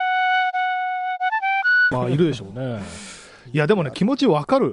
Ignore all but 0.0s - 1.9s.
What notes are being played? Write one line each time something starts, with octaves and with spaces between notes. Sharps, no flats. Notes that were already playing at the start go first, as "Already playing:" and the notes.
Already playing: F#5
F#5
F#5
A5
G5
F#6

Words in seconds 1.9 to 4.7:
まあ、いるでしょうね。いや、でもね、気持ちわかる。